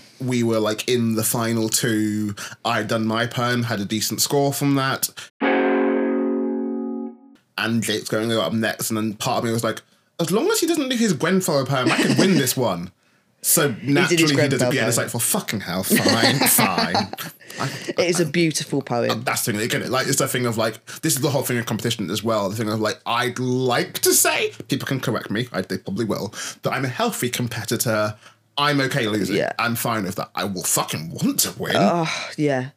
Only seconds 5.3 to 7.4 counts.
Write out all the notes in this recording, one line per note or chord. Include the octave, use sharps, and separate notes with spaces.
A#3 C#4 F#4 G#4 C5 F#5